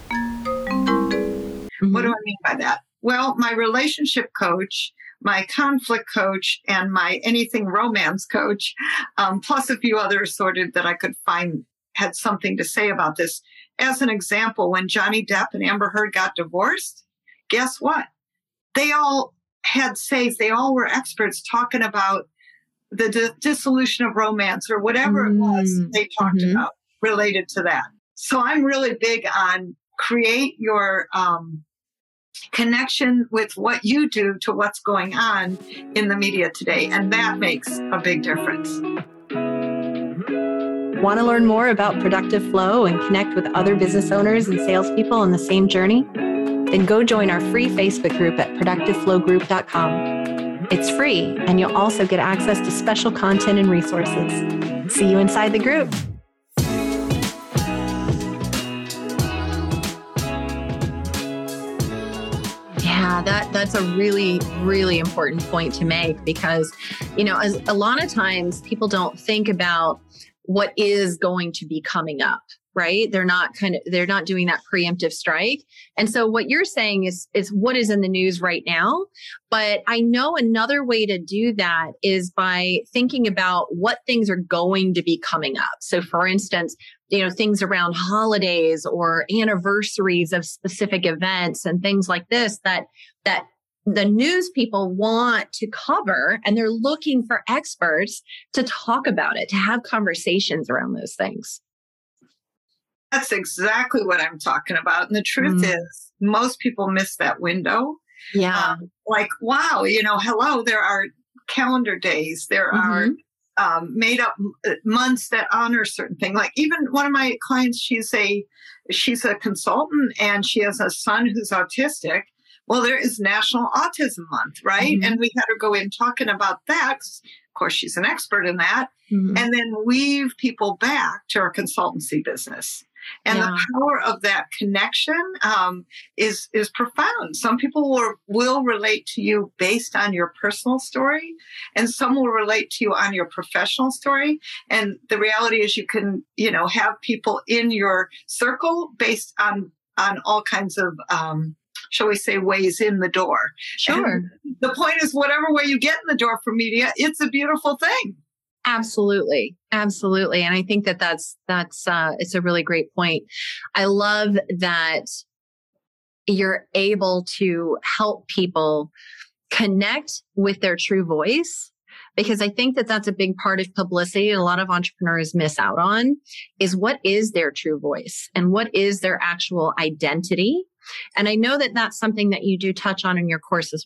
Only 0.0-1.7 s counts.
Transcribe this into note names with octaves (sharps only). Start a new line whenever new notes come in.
A#3 G#6 A6
C5 D#6
G3 C4
G#3 E4 A#4 C6 C#6 G6
G#4 B4 D5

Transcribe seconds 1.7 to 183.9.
Mm-hmm. What do I mean by that? Well, my relationship coach, my conflict coach, and my anything romance coach, um, plus a few others sorted that I could find had something to say about this. As an example, when Johnny Depp and Amber Heard got divorced, guess what? They all had says, they all were experts talking about the di- dissolution of romance or whatever mm-hmm. it was mm. they talked mm-hmm. about related to that. So I'm really big on create your um, connection with what you do to what's going on in the media today. And that makes a big difference. Want to learn more about productive flow and connect with other business owners and salespeople on the same journey? Then go join our free Facebook group at productiveflowgroup.com. It's free, and you'll also get access to special content and resources. See you inside the group. Yeah, that that's a really really important point to make because you know, as a lot of times people don't think about what is going to be coming up right? They're not kind of they're not doing that preemptive strike. And so what you're saying is is what is in the news right now. But i know another way to do that is by thinking about what things are going to be coming up. So for instance you know things around holidays or anniversaries of specific events and things like this that that the news people want to cover and they're looking for experts to talk about it, to have conversations around those things. That's exactly what I'm talking about. And the truth mm. is, most people miss that window. Yeah. Um, like, wow, you know, hello, there are calendar days, there mm-hmm. are um, made up uh, months that honor certain thing. Like even one of my clients, she's a she's a consultant and she has a son who's autistic well, there is National Autism Month, right? Mm-hmm. And we had her go in talking about that. Of course, she's an expert in that. Mm-hmm. And then weave people back to our consultancy business. And yeah. the power of that connection um, is is profound. Some people will, will relate to you based on your personal story, and some will relate to you on your professional story. And the reality is, you can you know have people in your circle based on on all kinds of um, shall we say, ways in the door. Sure. And the point is, whatever way you get in the door for media, it's a beautiful thing. Absolutely. Absolutely. And I think that that's, that's, uh, it's a really great point. I love that you're able to help people connect with their true voice because I think that that's a big part of publicity. A lot of entrepreneurs miss out on is what is their true voice and what is their actual identity and I know that that's something that you do touch on in your course as